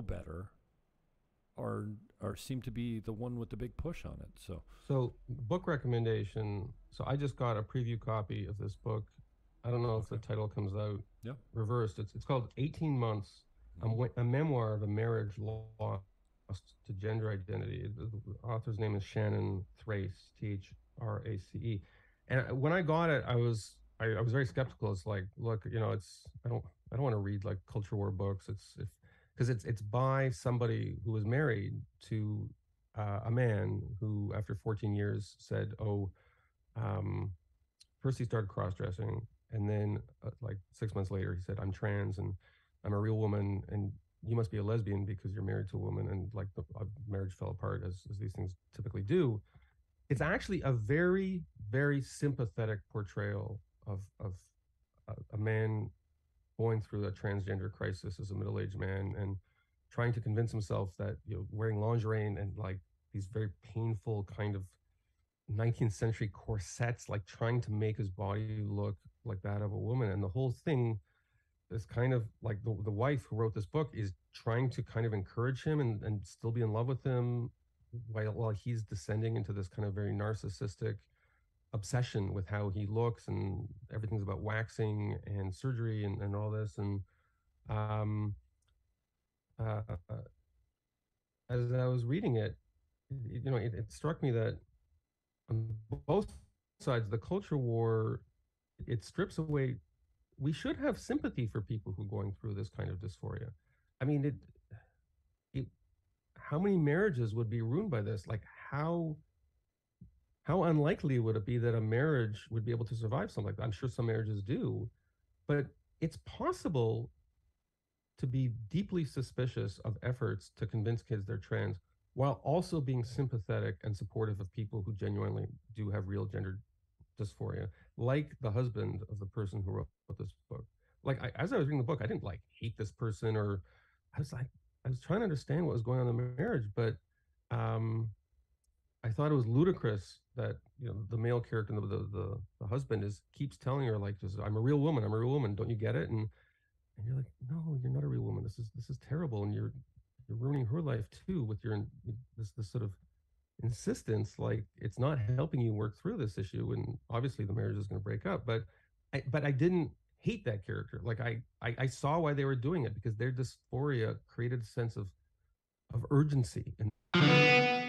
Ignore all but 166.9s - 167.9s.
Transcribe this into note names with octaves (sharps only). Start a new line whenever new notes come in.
F3
D3
B3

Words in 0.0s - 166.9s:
better are are seem to be the one with the big push on it. So so book recommendation. So I just got a preview copy of this book. I don't know okay. if the title comes out. Yeah. Reversed. It's it's called 18 months. Mm-hmm. A, a memoir of a marriage lost to gender identity. The, the author's name is Shannon Thrace, T H R A C E. And when I got it, I was I, I was very skeptical. It's like, look, you know, it's I don't I don't want to read like culture war books. It's if because it's it's by somebody who was married to uh, a man who, after 14 years, said, "Oh, um, first he started cross dressing, and then uh, like six months later, he said, "I'm trans and I'm a real woman, and you must be a lesbian because you're married to a woman." And like the uh, marriage fell apart, as as these things typically do. It's actually a very very sympathetic portrayal of of a, a man going through a transgender crisis as a middle-aged man and trying to convince himself that you know wearing lingerie and, and like these very painful kind of 19th century corsets like trying to make his body look like that of a woman. And the whole thing is kind of like the, the wife who wrote this book is trying to kind of encourage him and, and still be in love with him while, while he's descending into this kind of very narcissistic obsession with how he looks and everything's about waxing and surgery and, and all this. And um uh, as i was reading it you know it, it struck me that on both sides the culture war it strips away we should have sympathy for people who are going through this kind of dysphoria. I mean it it how many marriages would be ruined by this? Like how how unlikely would it be that a marriage would be able to survive something like that? I'm sure some marriages do, but it's possible to be deeply suspicious of efforts to convince kids they're trans while also being sympathetic and supportive of people who genuinely do have real gender dysphoria, like the husband of the person who wrote this book. Like I, as I was reading the book, I didn't like hate this person or I was like, I was trying to understand what was going on in the marriage, but um, I thought it was ludicrous that you know the male character, the the, the husband, is keeps telling her like, just "I'm a real woman. I'm a real woman. Don't you get it?" And and you're like, "No, you're not a real woman. This is this is terrible, and you're you're ruining her life too with your this this sort of insistence. Like it's not helping you work through this issue, and obviously the marriage is going to break up. But I, but I didn't hate that character. Like I, I I saw why they were doing it because their dysphoria created a sense of of urgency in